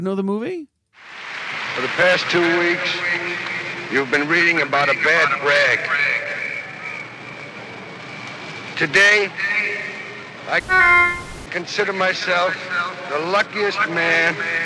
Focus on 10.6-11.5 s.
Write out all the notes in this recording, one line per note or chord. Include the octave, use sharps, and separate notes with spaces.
F#4
F4